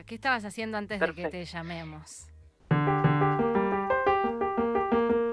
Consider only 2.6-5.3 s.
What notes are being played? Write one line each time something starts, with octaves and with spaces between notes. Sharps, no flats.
D3
G4
D3
G4
A#3
G3
G4
C5
G4
A#3
G4
A#3
G4
A#3
A#3